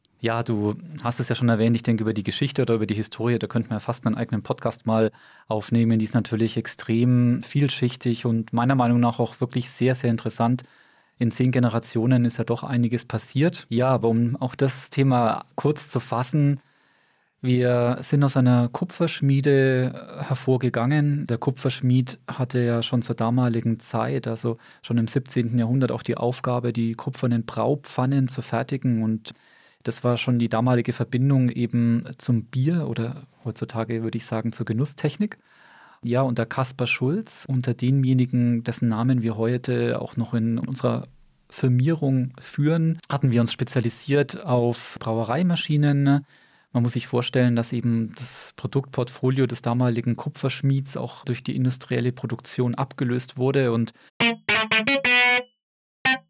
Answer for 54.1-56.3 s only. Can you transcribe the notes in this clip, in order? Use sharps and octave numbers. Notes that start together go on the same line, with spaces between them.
A#3
G#3
A3
A3
C#4
B3
C4